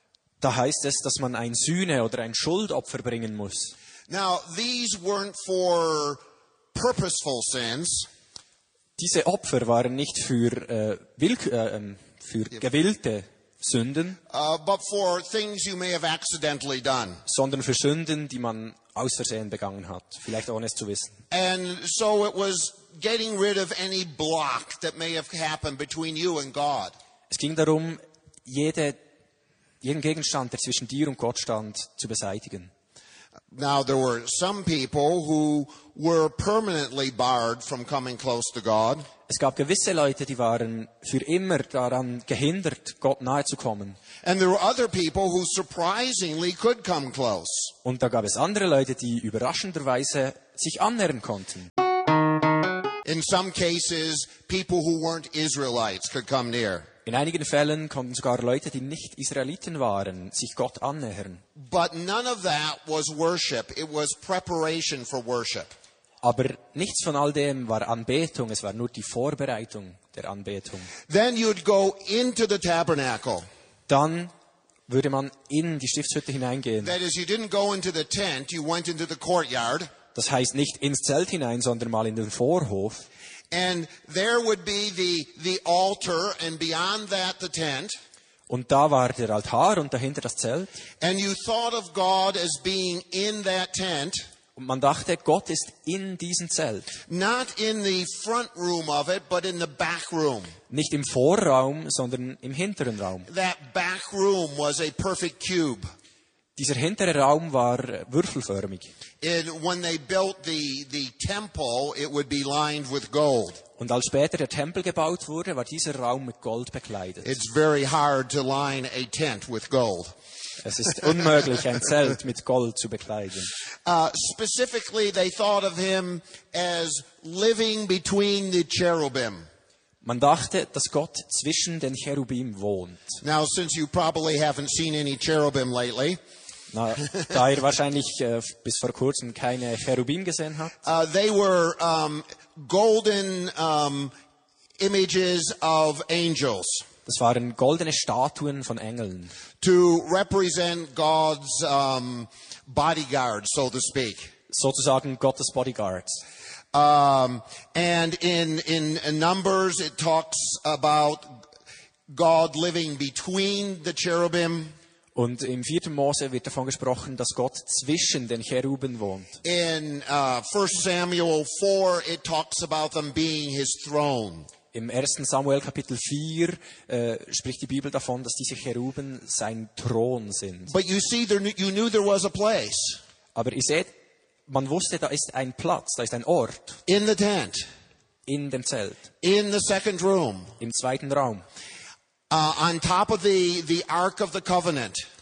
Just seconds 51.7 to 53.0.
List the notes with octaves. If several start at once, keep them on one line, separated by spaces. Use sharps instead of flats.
F#4
D#3
D#3
F#3
G#4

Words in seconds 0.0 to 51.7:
Da heißt es, dass man ein Sühne oder ein Schuldopfer bringen muss. Now, these weren't for purposeful sins. Diese Opfer waren nicht für, äh, äh, ähm, für gewillte Sünden, uh, but for things you may have accidentally done. sondern für Sünden, die man aus Versehen begangen hat, vielleicht ohne es zu wissen. And so it was getting rid of any block that may have happened between you and God. Es ging darum, jede, jeden Gegenstand, der zwischen dir und Gott stand, zu beseitigen. Now, there were some people who were permanently barred from coming close to God. Es gab gewisse Leute, die waren für immer daran gehindert, Gott nahe zu kommen. And there were other people who surprisingly could come close. Und da gab es andere Leute, die überraschenderweise sich annähern konnten.